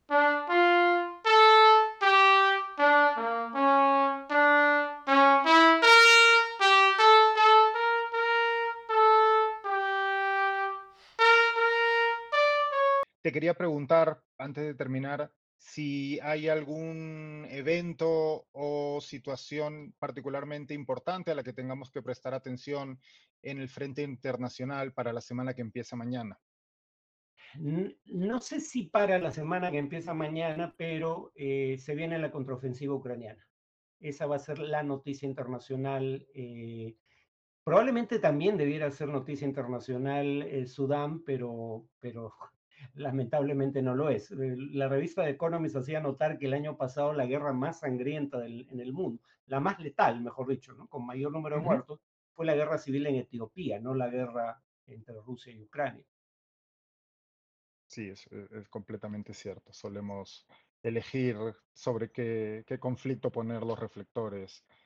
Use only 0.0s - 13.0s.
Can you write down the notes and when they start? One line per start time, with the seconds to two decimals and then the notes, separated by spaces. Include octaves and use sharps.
0.10 D4
0.49 F4
1.26 A4
2.02 G4
2.79 D4
3.17 A#3
3.54 C#4
4.31 D4
5.07 C#4
5.45 E4
5.83 A#4
6.60 G4
6.99 A4
7.36 A4
7.75 A#4
8.13 A#4
8.90 A4
9.65 G4
11.19 A#4
11.57 A#4
12.33 D5
12.72 C#5